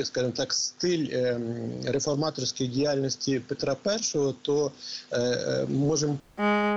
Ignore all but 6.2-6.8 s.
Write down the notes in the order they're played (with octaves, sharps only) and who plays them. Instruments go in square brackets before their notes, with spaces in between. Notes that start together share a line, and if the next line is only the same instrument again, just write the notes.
[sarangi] G#3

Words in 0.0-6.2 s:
скажімо так, стиль ем, реформаторської діяльності Петра І, то е, е, можемо